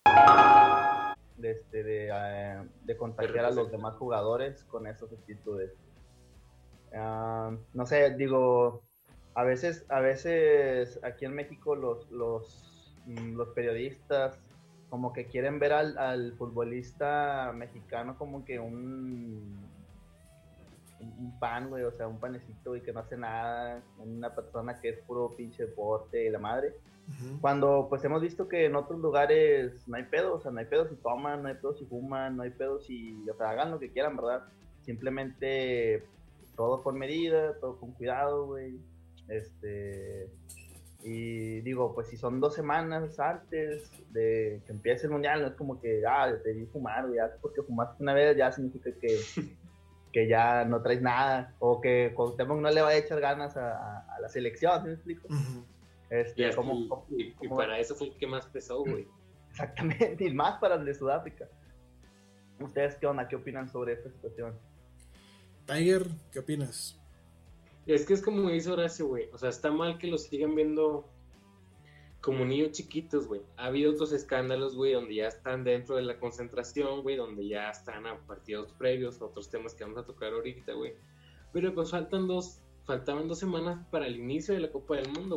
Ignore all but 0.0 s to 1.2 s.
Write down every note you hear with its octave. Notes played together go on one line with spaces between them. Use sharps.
G#5
F5
D#6
G#5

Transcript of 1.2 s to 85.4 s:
de, este, de, eh, de contagiar a los demás jugadores con esas actitudes. Ah, no sé, digo, a veces, a veces aquí en México los, los, mm, los periodistas como que quieren ver al, al futbolista mexicano como que un pan, güey, o sea, un panecito, y que no hace nada, una persona que es puro pinche deporte y la madre. Cuando pues hemos visto que en otros lugares no hay pedo, o sea, no hay pedo si toman, no hay pedo si fuman, no hay pedo si, o sea, hagan lo que quieran, ¿verdad? Simplemente todo por medida, todo con cuidado, güey. Este, y digo, pues si son dos semanas antes de que empiece el mundial, no es como que, ah, te di fumar, güey, ya porque fumaste una vez ya significa que, que ya no traes nada, o que Cuauhtémoc no le va a echar ganas a, la selección, ¿sí me explico? Este, y, y, para eso fue el que más pesó, güey. Exactamente, y más para el de Sudáfrica. ¿Ustedes qué onda? ¿Qué opinan sobre esta situación? Tiger, ¿qué opinas? Es que es como dice Horacio, güey. O sea, está mal que lo sigan viendo como niños chiquitos, güey. Ha habido otros escándalos, güey, donde ya están dentro de la concentración, güey, donde ya están a partidos previos, otros temas que vamos a tocar ahorita, güey. Pero pues faltan dos, faltaban dos semanas para el inicio de la Copa del Mundo,